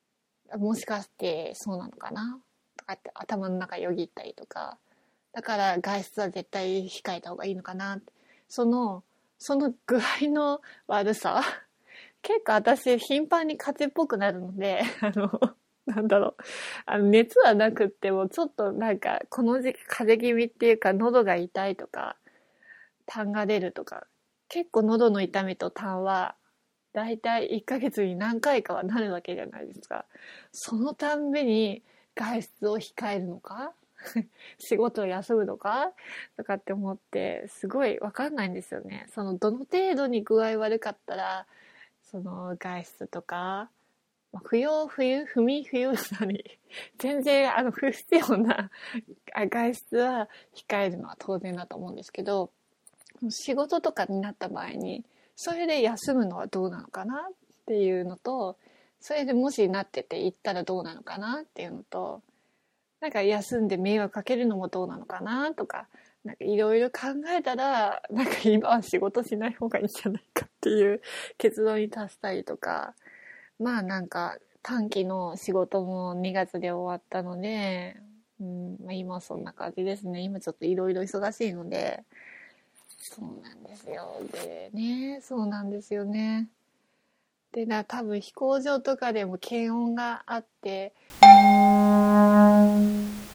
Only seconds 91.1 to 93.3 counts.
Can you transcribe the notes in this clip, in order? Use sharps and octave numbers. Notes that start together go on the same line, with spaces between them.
G#3 G5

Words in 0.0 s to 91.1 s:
もしかしてそうなのかな？とかって頭の中よぎったりとか、だから外出は絶対控えた方がいいのかなその、その具合の悪さ？結構私頻繁に風邪っぽくなるので、 あの、なんだろう。あの、熱はなくっても、ちょっとなんか、この時期風邪気味っていうか、喉が痛いとか、痰が出るとか、結構喉の痛みと痰は、だいたい1ヶ月に何回かはなるわけじゃないですか。そのたんびに外出を控えるのか？仕事を休むのか？とかって思って、すごいわかんないんですよね。その、どの程度に具合悪かったら、その、外出とか、不要不急、不眠不要なに、全然、あの、不必要な外出は控えるのは当然だと思うんですけど、仕事とかになった場合に、それで休むのはどうなのかなっていうのと、それでもしなってて行ったらどうなのかなっていうのと、なんか休んで迷惑かけるのもどうなのかなとか、なんかいろいろ考えたら、なんか今は仕事しない方がいいんじゃないかっていう結論に達したりとか、まあなんか短期の仕事も2月で終わったので、うんまあ、今そんな感じですね。今ちょっといろいろ忙しいので、そうなんですよ。でね、そうなんですよね。で、な、多分飛行場とかでも検温があって、